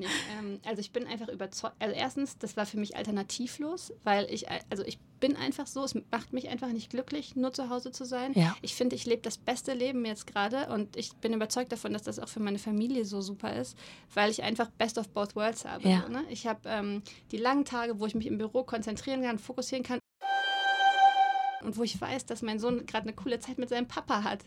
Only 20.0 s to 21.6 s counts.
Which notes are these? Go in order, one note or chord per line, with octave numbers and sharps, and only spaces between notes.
G5